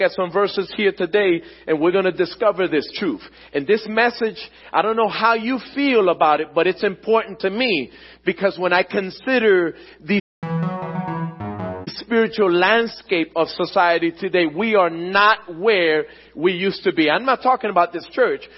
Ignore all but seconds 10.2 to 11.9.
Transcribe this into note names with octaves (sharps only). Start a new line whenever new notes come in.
E3
F#3
E3
F#3
E3
G#2
F#2